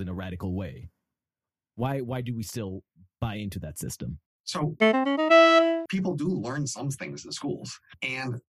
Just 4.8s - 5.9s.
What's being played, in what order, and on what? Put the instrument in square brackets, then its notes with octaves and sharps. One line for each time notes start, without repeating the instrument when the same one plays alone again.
[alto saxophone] A3
C4
C#4
D#4
[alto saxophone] E4 [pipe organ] E5